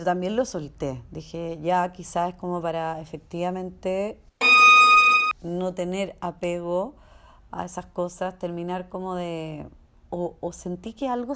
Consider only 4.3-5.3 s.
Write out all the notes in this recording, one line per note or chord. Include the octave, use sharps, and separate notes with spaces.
D#6